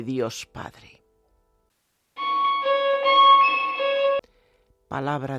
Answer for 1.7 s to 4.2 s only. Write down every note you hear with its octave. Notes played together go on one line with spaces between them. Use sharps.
C#6
C#5
C#6
E7
C#5